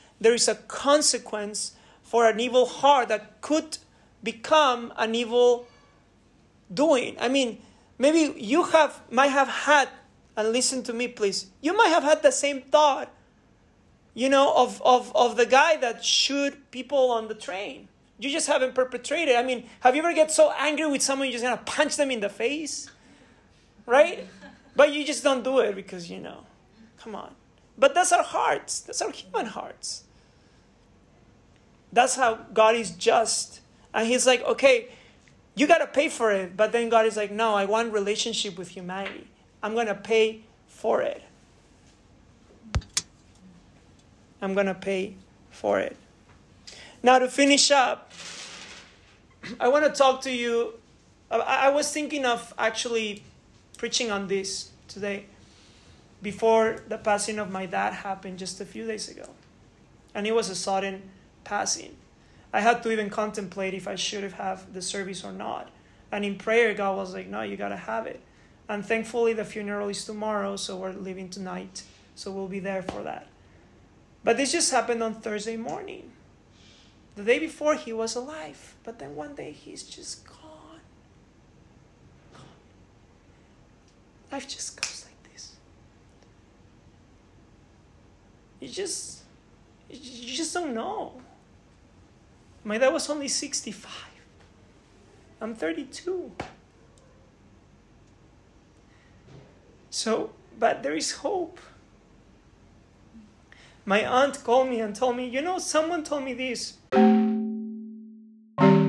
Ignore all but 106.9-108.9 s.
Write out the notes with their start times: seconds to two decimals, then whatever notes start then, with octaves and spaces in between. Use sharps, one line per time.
106.92 A3 C4 G4 C5
108.58 D#3 G3 C4 G4 D5